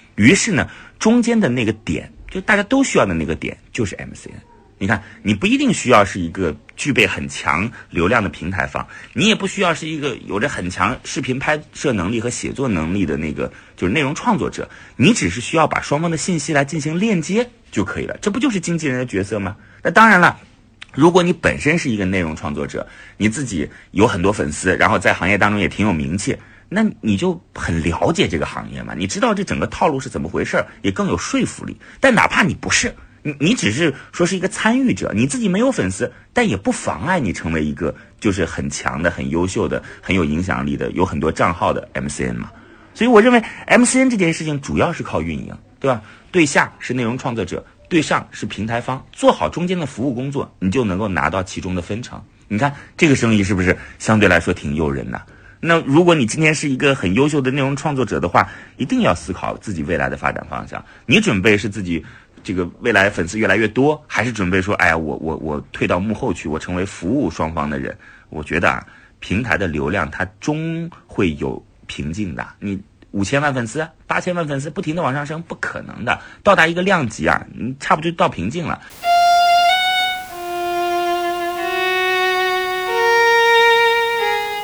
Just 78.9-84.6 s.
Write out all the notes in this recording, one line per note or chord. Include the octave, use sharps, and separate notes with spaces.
F5
F#5
F4
F#4
A#4
G#4